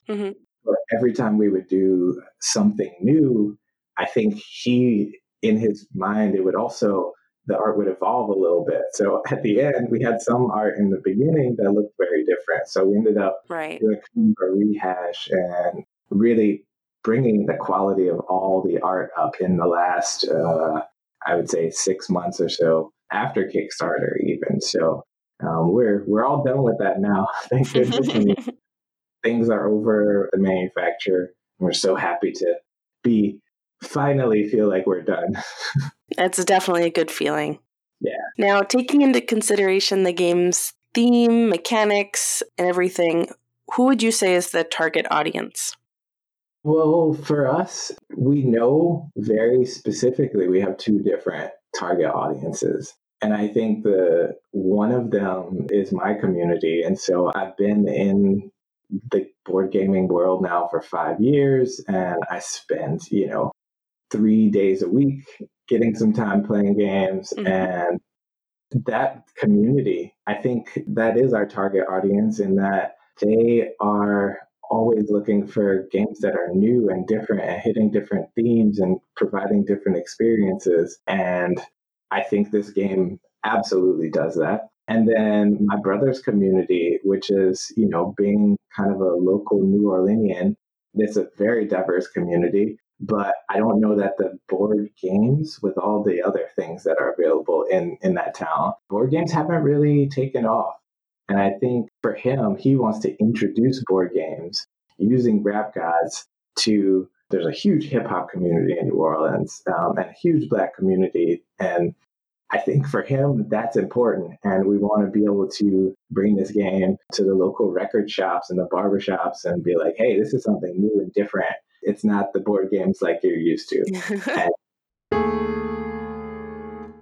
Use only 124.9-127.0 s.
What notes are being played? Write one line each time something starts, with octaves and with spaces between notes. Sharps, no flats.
D#2 A3 G#4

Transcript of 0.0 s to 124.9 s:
Mm-hmm. But every time we would do something new, I think he, in his mind, it would also, the art would evolve a little bit. So at the end, we had some art in the beginning that looked very different. So we ended up right. doing a rehash and really bringing the quality of all the art up in the last, uh, I would say, six months or so after Kickstarter, even. So um, we're we're all done with that now. Thank goodness. things are over the manufacturer. We're so happy to be finally feel like we're done. That's definitely a good feeling. Yeah. Now, taking into consideration the game's theme, mechanics, and everything, who would you say is the target audience? Well, for us, we know very specifically we have two different target audiences. And I think the one of them is my community. And so I've been in the board gaming world now for five years and I spend, you know, three days a week, getting some time playing games. Mm-hmm. And that community, I think that is our target audience in that they are always looking for games that are new and different and hitting different themes and providing different experiences. And I think this game absolutely does that. And then my brother's community, which is, you know, being kind of a local New Orleanian, it's a very diverse community. But I don't know that the board games, with all the other things that are available in, in that town, board games haven't really taken off. And I think for him, he wants to introduce board games using Rap Godz to. There's a huge hip hop community in New Orleans um, and a huge black community. And I think for him, that's important. And we want to be able to bring this game to the local record shops and the barber shops and be like, hey, this is something new and different. It's not the board games like you're used to. and